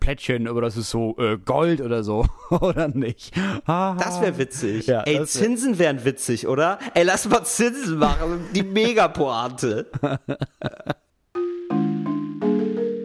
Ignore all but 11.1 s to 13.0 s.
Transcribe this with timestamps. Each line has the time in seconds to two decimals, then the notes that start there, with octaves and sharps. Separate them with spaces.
11.35 F4
11.70 D#3 G#3 C#4 E4
12.06 D4
12.42 G3 A#3 D4 G#4
12.59 A4
12.77 A#4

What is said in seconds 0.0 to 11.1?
Plättchen, aber das ist so äh, Gold oder so, oder nicht? Ah. Das wäre witzig. Ja, Ey, das wär- Zinsen wären witzig, oder? Ey, lass mal Zinsen machen. Die Megapointe.